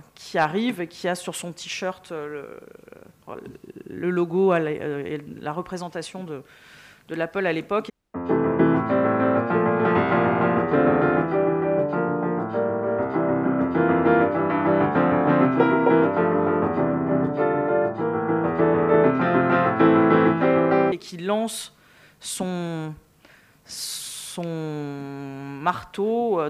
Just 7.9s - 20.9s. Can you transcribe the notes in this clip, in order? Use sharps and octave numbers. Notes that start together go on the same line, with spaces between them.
F2
C3 E3 A3
F2
C3 E3 A3
A2
G3 C4
A2
G3 C4
A#2
F3 A3
A#2
A3
F3
C2
A#2 F3
C2
A#2 F3
E2
D3 A3 C4 F4
E2
D3 A3 C4 F4
E3
G3 D4 G4
E3
G3 D4 G4
D3
F3 A#3
D3
F3 A#3
A2
G3 A#3
A2
G3 A#3
C2
C3 E3 G3
C2
C3 E3 G3
F2
E3 A#3 F4
F2
E3 A#3 F4
G2
E3 G3
G2
E3 G3
D2
D3 F3 C4
D2
D3 F3 C4
C3
E3 A#3 E4 A#4
C3
E3 A#3 E4 A#4
G2
F3 A3
G2
F3 A3
E2
C3 E3 G3 D4
E2
C3 E3 G3 D4
D3
G3 D4 F4 A4
D3
G3 D4 F4 A4
A2
E3 A#3
A2
E3 A#3
E2
E3 A3 D4 A4
E2
E3 A3 D4 A4
C3
F3 C4 F4
C3
F3 C4 F4
A2
E3 A3 C4 E4
A2
E3 A3 C4 E4
E3
G3 C4 G4 C5
E3
G3 C4 G4 C5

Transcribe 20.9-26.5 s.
et qui lance son, son marteau